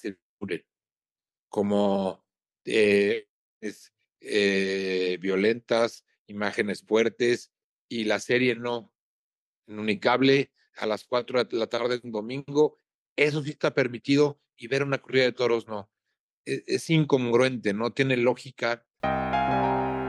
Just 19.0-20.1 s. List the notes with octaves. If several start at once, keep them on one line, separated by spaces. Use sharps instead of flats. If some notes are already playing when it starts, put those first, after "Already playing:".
C2 D#5 G5
F5 G#5
C3 G3 G#5
G5 A#5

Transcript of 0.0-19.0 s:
censuren como eh, eh, violentas, imágenes fuertes y la serie no en Unicable a las 4 de la tarde un domingo, eso sí está permitido y ver una corrida de toros no. Es, es, incongruente, no tiene lógica